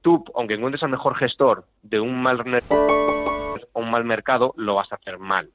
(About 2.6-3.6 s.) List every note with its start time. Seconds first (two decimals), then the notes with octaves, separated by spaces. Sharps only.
2.71 A3 D4 B5
2.89 C#6
3.08 C#6
3.26 C#6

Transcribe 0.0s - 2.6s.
aunque encuentres al mejor gestor de un mal,